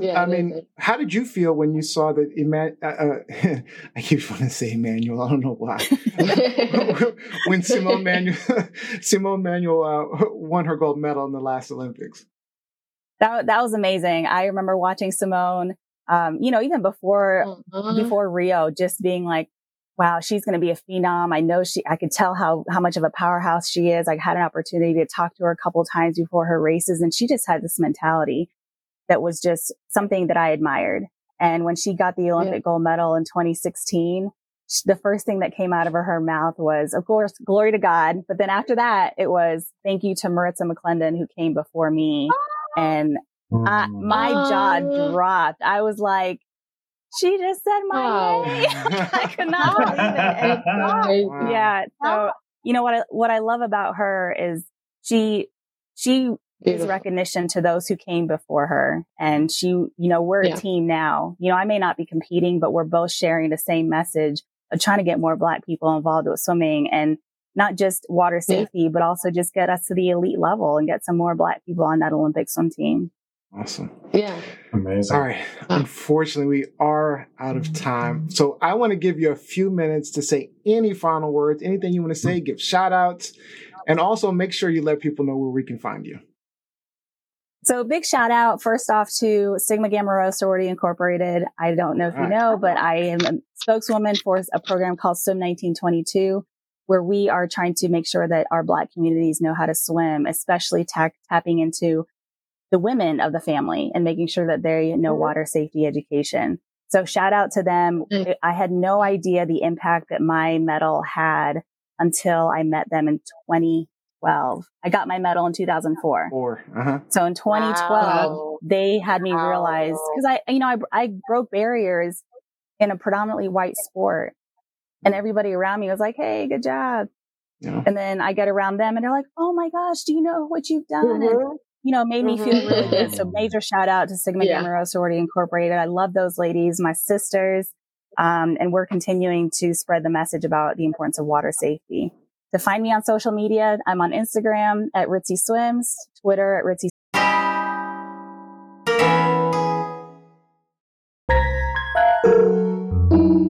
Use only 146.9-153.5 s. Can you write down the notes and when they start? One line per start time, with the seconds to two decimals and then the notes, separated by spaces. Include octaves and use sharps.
147.14 G3 C#4 E4 G4 C5 D#5
148.87 A#3 A#4
148.99 E3 B3 C#4 C#5 E5
149.53 G#4
151.29 C2 C5 A#5 G#6 A#6 B6
151.75 C6 G#6
151.95 E5 F5 A5 A#5 F#6 G#6
152.24 F#3 F#4 A4 A#4
152.91 F2
153.11 F#3 D#4 E4